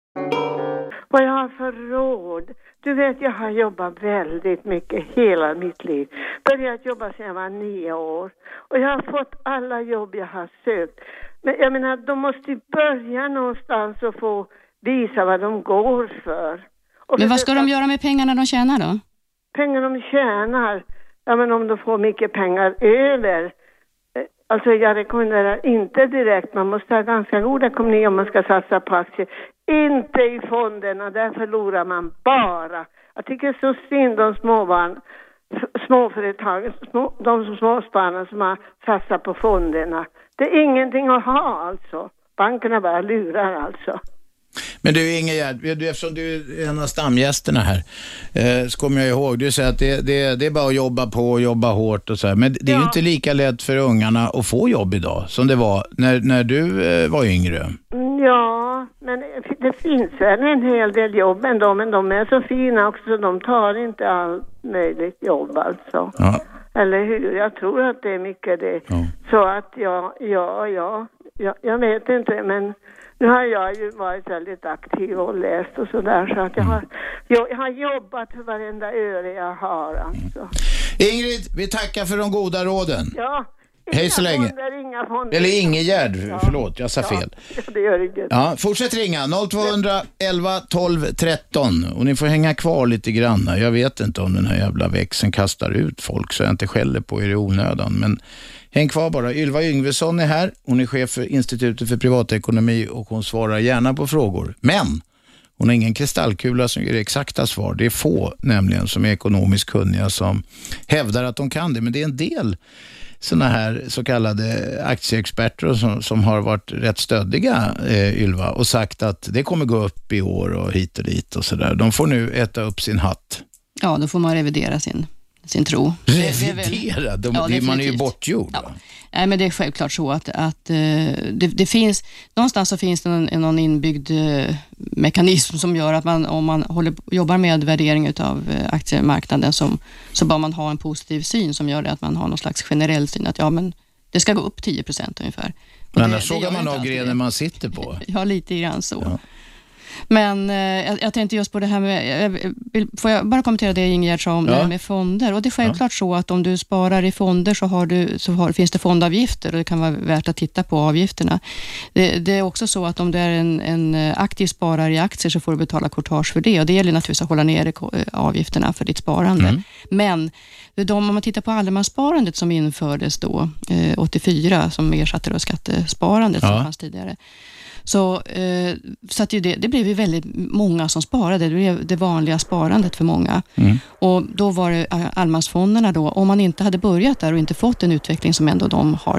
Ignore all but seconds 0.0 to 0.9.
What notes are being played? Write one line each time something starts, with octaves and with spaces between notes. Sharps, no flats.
D3 F#3 C#4 F#5
G2 A4 A#4 B5 E6
C3